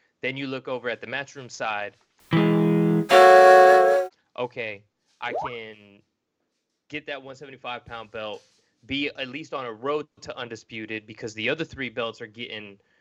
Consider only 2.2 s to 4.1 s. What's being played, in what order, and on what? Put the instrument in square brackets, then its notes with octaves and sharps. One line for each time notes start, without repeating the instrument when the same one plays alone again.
[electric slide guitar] E3 G#3
[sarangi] F#4 [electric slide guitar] A4 A#4 F5 [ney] C#5